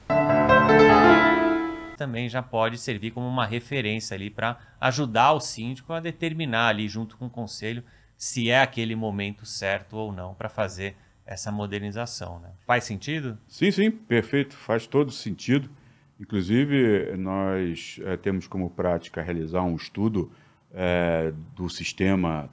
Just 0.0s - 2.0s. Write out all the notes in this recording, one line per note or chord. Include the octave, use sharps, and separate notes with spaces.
D3 E5
D2 E5
D2 C5
D3 A4
A4
D2 G#4
F4
E4